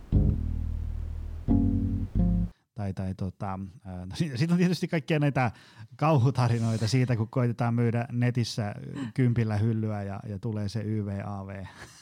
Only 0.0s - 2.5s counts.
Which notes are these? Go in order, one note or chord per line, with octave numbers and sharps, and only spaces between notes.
G1 D2 G#2
D#1
F1 G2 A#3 C#4
G#1 F3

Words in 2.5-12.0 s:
tai, tai tota, no sitten on tietysti kaikkia näitä kauhutarinoita siitä, kun koitetaan myydä netissä kympillä hyllyä ja, ja tulee se YVAV.